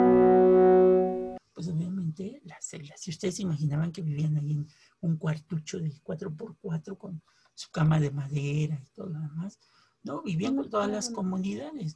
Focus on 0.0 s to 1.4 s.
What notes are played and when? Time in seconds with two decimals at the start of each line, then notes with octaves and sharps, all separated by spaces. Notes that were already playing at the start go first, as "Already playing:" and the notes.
Already playing: F#3 B3